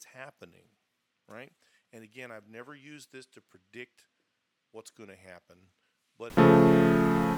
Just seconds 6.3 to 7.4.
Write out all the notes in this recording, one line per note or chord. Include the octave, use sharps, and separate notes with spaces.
C#3 F3 A3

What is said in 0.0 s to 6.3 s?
happening, right? And again, I've never used this to predict what's going to happen, but